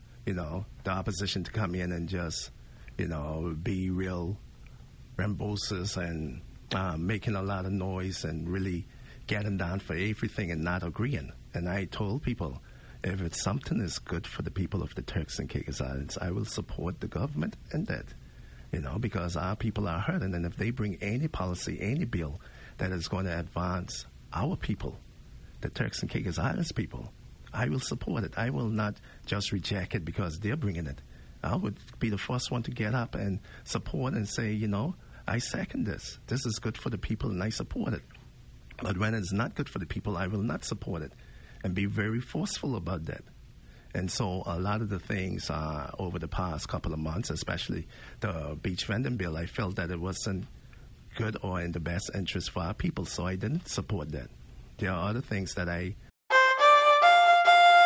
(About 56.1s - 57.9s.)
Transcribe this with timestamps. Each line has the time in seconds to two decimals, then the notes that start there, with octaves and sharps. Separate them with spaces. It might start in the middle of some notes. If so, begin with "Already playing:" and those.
56.31 C5
56.60 D5
57.02 F5
57.45 F5